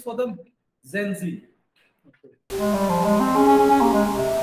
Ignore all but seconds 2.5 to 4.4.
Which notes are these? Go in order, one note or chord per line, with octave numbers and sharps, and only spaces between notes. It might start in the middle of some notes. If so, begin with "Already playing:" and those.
Already playing: G4
G#3
G3
F3
G#3
C4
C#4 G#4
C#4
C#4
C#4
A#3 G4
G#3
C3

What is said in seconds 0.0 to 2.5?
for the Gen Z. Okay.